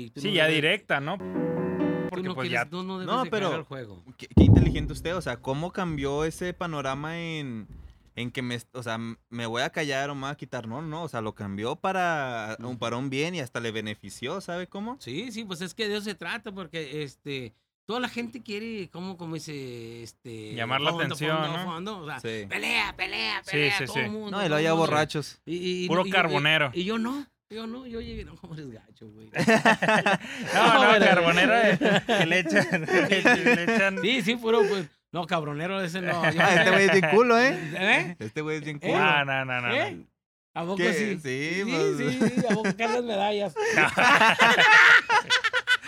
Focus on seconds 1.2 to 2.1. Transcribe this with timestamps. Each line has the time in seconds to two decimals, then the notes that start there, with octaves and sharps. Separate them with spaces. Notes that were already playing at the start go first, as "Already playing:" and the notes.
Already playing: F#2
1.34 E3 B3 D4
1.57 F#2
1.79 E3 B3 D4